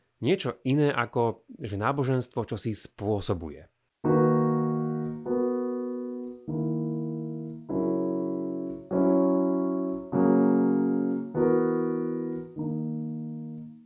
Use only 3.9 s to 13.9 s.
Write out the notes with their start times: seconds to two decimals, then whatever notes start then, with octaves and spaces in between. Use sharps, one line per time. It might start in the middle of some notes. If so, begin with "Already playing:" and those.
4.04 D#3 A#3 D#4 F#4 B4
5.25 B3 F#4 A#4
6.47 D#3 A#3 E4 A#4
7.69 C#3 F#3 C#4 E4 A#4
8.91 F#3 C#4 E4
10.12 C#3 F#3 A#3
11.34 E3 B3 F#4 A#4
12.56 D#3 A#3 D#4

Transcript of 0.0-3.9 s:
niečo iné ako, že náboženstvo čosi spôsobuje.